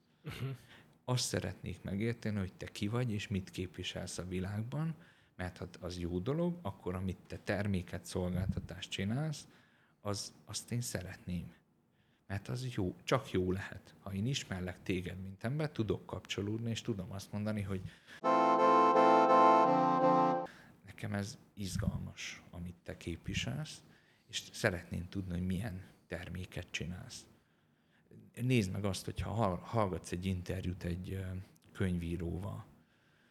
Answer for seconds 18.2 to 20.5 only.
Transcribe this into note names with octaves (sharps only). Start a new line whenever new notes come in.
E3 A3 C4 F4 A4
E3 A3 C4 F4 A4
E3 A3 C4 F4 A4
E3 A3 C4 F4 A4
D3 F3 C4
D3 F3 C4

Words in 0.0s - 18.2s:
Uh-huh. Azt szeretnék megérteni, hogy te ki vagy, és mit képviselsz a világban, mert ha az jó dolog, akkor amit te terméket, szolgáltatást csinálsz, az, azt én szeretném. Mert az jó, csak jó lehet. Ha én ismerlek téged, mint ember, tudok kapcsolódni, és tudom azt mondani, hogy